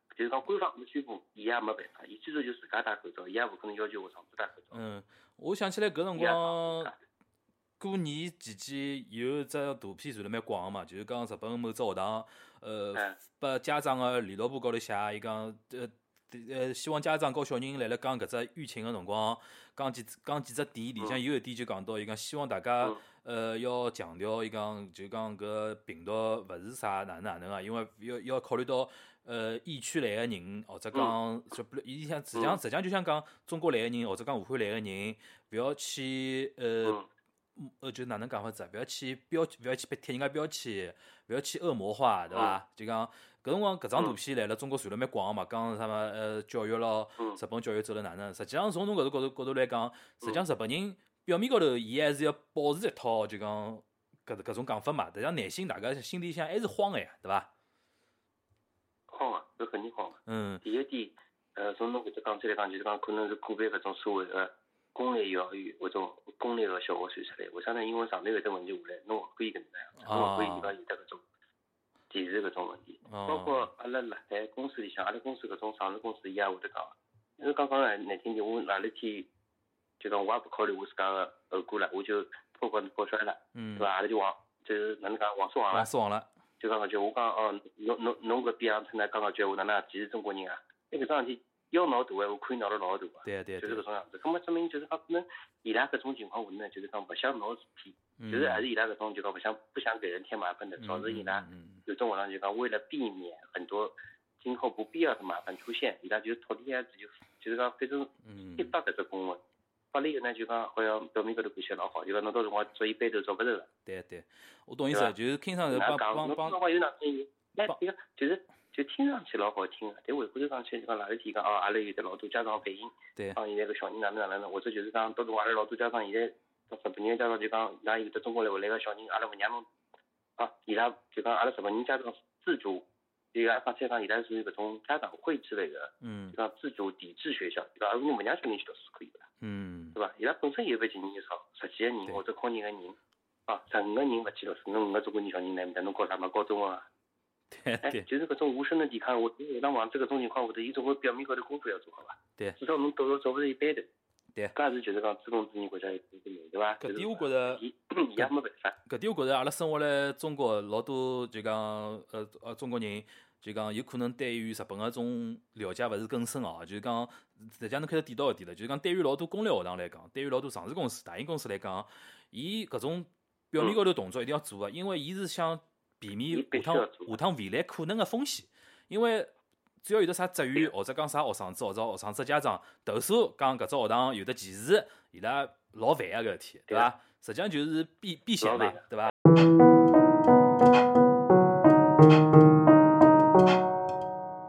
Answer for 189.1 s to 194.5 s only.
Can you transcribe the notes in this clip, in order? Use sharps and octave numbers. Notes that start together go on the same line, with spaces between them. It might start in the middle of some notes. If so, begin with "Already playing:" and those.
E3
B3
D#4
B3
B3
B3
F#3
D#4
D#3
D#3
D#4
D#4
F#3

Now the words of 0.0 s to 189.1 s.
就是讲官方没宣布，伊也没办法，伊最多就自家戴口罩，伊也勿可能要求学生子戴口罩。嗯，我想起来搿辰光讲过年期间有一只图片传了蛮广个嘛，就是讲日本某只学堂，呃嗯，拨家长个联络簿高头写，伊讲呃。呃，希望家长和小人辣辣讲搿只疫情个辰光，讲几讲几只点，里向有一点就讲到，伊讲希望大家呃要强调，伊讲就讲搿病毒勿是啥哪能哪能啊，因为要要考虑到呃疫区来个人，或者讲就比如伊像实际上实际上就想讲中国来个人，或者讲武汉来个人，勿要去呃。呃，就哪能讲法子啊？勿要去标，勿要去贴人家标签，勿要去恶魔化，对伐？就讲搿辰光搿张图片来了中国传了蛮广个嘛，讲啥么呃教育咯，嗯日本教育走了哪能？实际上从侬搿头角度角度来讲，实际上日本人表面高头伊还是要保持一套就讲搿搿种讲法嘛，但是内心大家心里向还是慌个呀，对伐？慌啊，搿肯定慌啊。嗯第一点，呃，从侬搿只讲起来讲，就是讲可能是个别搿种所谓的公立幼儿园或种公立个小学算出来，为啥呢？因为上头有得问题下来，侬勿可以搿能样，侬勿可以就讲有得搿种歧视搿种问题。哦包括阿拉辣海公司里向，阿拉公司搿种上市公司，伊也会得讲。因为刚刚来难听点，我哪里天就讲我也不考虑我自家个后果了，我就破罐子破摔了，嗯对，伐？阿拉就往就是哪能讲王失望了王。失望了，就讲搿句，我讲哦，侬侬侬搿边上出来讲搿句话，哪能歧视中国人啊？哎，搿桩事体要闹大闲话，可以闹得老大个，对对对就是搿，种样子。葛末证明就是讲，可能伊拉搿种情况下呢，就是讲勿想闹事体，嗯就是还是伊拉搿种就讲勿想不想给人添麻烦的，导致伊拉嗯有种学堂就讲为了避免很多今后不必要的麻烦出现，伊拉就脱离样子就就是讲反正嗯一发搿只公文，发了以后呢就讲好像表面高头看起来老好，就讲侬到辰光做一班头做勿着了。对对，我懂意思，就是听上去帮？帮帮侬辰光有哪声音？那帮这个就是就听上去老好听个，但回过头讲起讲哪里天讲哦，阿拉有的老多家长反映，对，讲现在个小人哪能哪能，或者就是讲到辰光阿拉老多家长现在到日本人家长就讲，那有的中国来回来个小人，阿拉勿让侬啊，伊拉就讲阿拉日本人家长自主，伊拉讲起来讲伊拉属于搿种家长会之类的，嗯就讲自主抵制学校，对伐？侬勿让小人去读书可以个。嗯对伐？伊拉本身有份经验少，十几个人或者靠人个人，啊，十五个人勿去读书，侬五个中国人小人来面搭，侬搞啥嘛？高中文啊？哎，对对就是搿种无声的抵抗，我下趟往这搿种情况下头，伊总归表面高头功夫要做好伐？对至少侬到时候做勿是一般头。对搿是就是讲资本主义国家有资本对伐？搿点我觉着伊伊也没办法。搿点我觉着阿拉生活辣中国老多就讲呃呃中国人就讲有可能对于日本个种了解勿是更深哦，就是讲实际上侬开始点到一点了，就是讲对于老多公立学堂来讲，对于老多上市公司、大型公司来讲，伊搿种表面高头动作一定要做个，因为伊是想避免下趟下趟未来可能个风险，因为。只要有得啥职员或者讲啥学生子或者学生子家长投诉讲搿只学堂有得歧视，伊拉老烦啊搿事体，对伐？实际上就是避避嫌嘛，对伐？